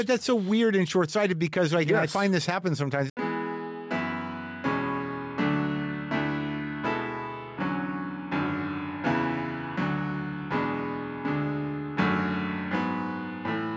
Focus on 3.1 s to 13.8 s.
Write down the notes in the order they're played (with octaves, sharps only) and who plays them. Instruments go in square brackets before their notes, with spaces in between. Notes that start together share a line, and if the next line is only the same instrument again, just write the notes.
[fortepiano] E3 G#3 B3
F#2 E3 B3 E4 B4
E2 B2 G#3 C#4
D2 D3 F#3 A3 D4
D2 D3 A3 E4
B2 G#3 B3 E4 A4
E2 D3 F#3 C#4
G#1 F#2 D3
E2 C#3 E3 B3 E4
D2 D3 F#3
E2 B2 G#3 D4
D2 D3 G#3 D4
G#1 F#2 D3 F#3 A3
G#2 F#3 B3
A2 E3 A3